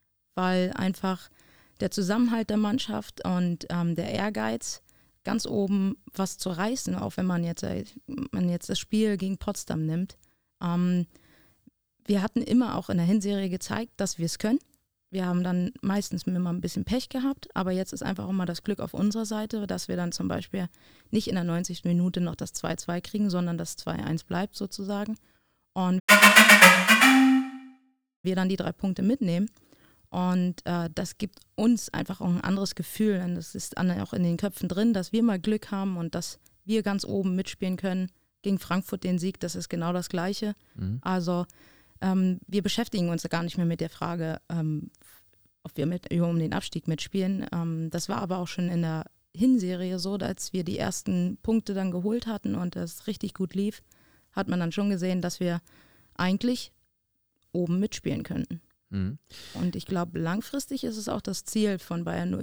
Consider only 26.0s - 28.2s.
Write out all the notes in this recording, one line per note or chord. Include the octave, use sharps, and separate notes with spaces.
G#3
G#3
A3
G#3
F#3
A3
C4